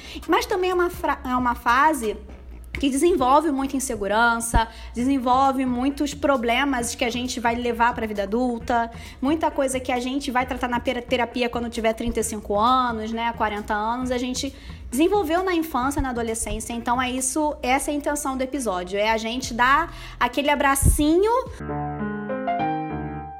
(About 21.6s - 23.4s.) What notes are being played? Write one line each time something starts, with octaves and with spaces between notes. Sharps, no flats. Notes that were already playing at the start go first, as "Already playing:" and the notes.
Already playing: D2
D3
G#3
C4
F5
D#3 G5
D2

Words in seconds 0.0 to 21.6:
Mas também é uma, é uma fase que desenvolve muita insegurança, desenvolve muitos problemas que a gente vai levar para a vida adulta, muita coisa que a gente vai tratar na terapia quando tiver 35 anos, né, 40 anos, a gente desenvolveu na infância, na adolescência. Então é isso, essa é a intenção do episódio, é a gente dar aquele abracinho